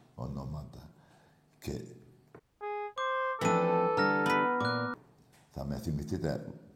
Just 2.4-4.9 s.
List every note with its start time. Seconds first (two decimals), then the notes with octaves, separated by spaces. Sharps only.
2.62 G#4
2.98 C5 D6
3.41 E3 F3 A3 C4 D4 A4 E6 D#7
3.97 D3 G3 A#5 F6 A#6
4.26 B3 B4
4.60 A#2 D6 F#6